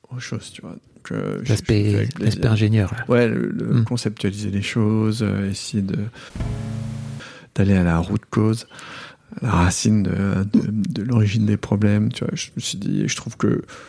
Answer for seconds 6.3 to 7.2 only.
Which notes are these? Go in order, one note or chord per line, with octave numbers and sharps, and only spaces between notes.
A2 C#3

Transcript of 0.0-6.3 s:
aux choses, tu vois. Euh, L'aspect, ingénieur. là. Ouais, le, le Mm. conceptualiser les choses, euh, essayer de